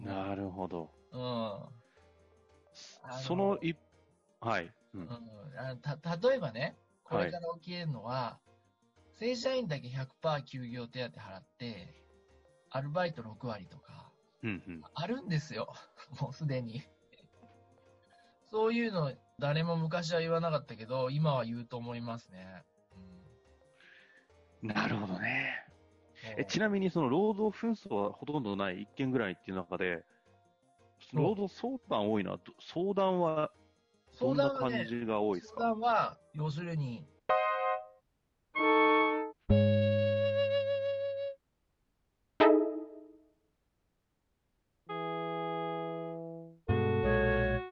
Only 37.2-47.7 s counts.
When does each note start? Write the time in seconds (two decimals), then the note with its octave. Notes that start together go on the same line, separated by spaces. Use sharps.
37.29 C5 D#5 F#5 C6 D#6
38.57 D#4 A4 C#6
39.50 G#2 C#5
42.40 D#4 E4 G#4 A4 D#5 E5
44.89 E3 G#4
46.69 G2 B2 G#3 F#4 A4
47.03 B1 A#2 G#3 C#5